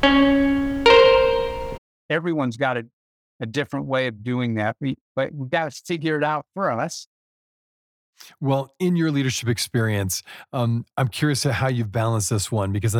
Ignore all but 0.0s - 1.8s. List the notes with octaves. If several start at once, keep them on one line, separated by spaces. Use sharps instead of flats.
C#4
A#4 C5